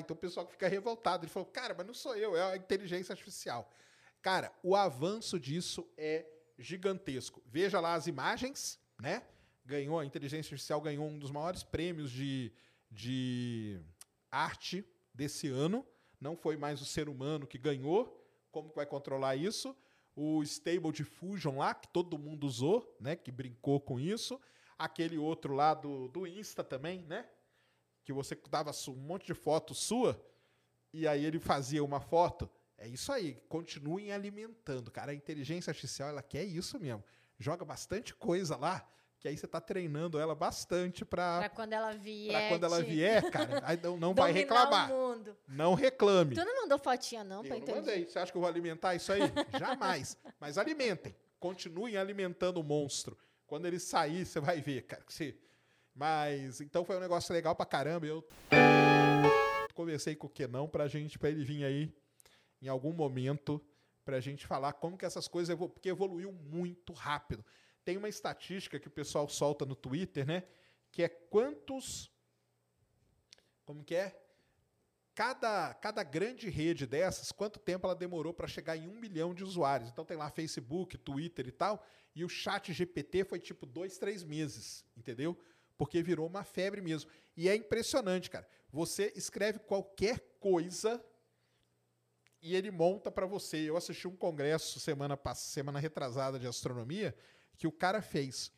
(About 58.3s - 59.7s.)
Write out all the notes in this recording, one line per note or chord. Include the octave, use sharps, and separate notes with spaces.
D3 B3 G4 G#4 G#5 A6 D7
A4 C#5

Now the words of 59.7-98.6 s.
conversei com o Kenão pra gente, para ele vir aí em algum momento para a gente falar como que essas coisas evolu porque evoluiu muito rápido. Tem uma estatística que o pessoal solta no Twitter, né? Que é quantos. Como que é? Cada, cada grande rede dessas, quanto tempo ela demorou para chegar em um milhão de usuários. Então tem lá Facebook, Twitter e tal. E o chat GPT foi tipo dois, três meses, entendeu? Porque virou uma febre mesmo. E é impressionante, cara. Você escreve qualquer coisa e ele monta para você. Eu assisti um congresso semana, semana retrasada de astronomia que o cara fez